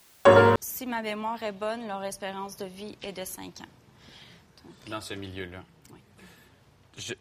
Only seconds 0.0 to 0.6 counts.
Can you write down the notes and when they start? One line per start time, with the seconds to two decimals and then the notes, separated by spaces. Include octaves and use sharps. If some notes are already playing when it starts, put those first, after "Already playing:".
0.25 G#2 F#3 A#3 C#5
0.36 A#4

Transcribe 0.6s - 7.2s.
si ma mémoire est bonne, leur espérance de vie est de 5 ans. dans ce milieu-là. Je-